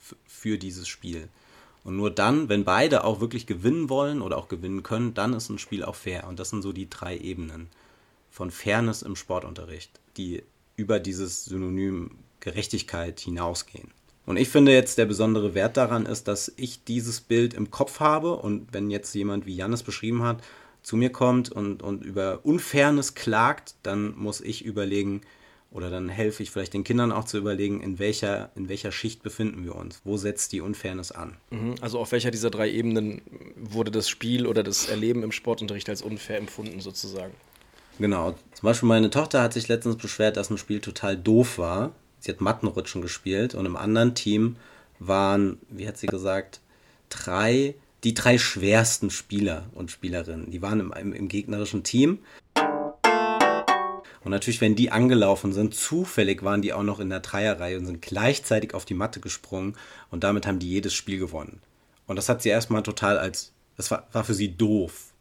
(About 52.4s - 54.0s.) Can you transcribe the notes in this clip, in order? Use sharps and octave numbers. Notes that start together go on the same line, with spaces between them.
D3 D#3 G3 G#3
A3 A#3 F4 A4
E3 G3 A3 F#4
G3 F#4 C#6